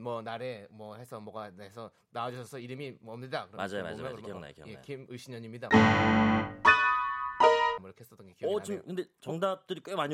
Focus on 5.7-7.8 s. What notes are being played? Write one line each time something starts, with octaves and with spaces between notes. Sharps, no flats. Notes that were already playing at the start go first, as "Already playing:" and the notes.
G1 A2 A4 A#6
B5 C#6 D#6 F#6 A6 D#7
A#4 D#5 A#5 B5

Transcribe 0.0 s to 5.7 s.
뭐 날에 뭐 해서 뭐가 해서 나와주셔서 이름이 뭡니다. 맞아요, 맞아요, 맞아요. 그러면 기억나요, 예, 기억나요. 김을신연입니다.